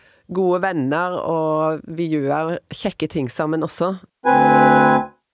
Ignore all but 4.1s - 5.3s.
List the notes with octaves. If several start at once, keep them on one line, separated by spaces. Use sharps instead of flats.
D2 C4 B4 G#5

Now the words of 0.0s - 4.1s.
gode venner, og vi gjør kjekke ting sammen også.